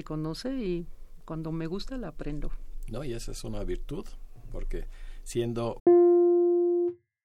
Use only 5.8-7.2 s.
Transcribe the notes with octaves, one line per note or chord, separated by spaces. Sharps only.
F4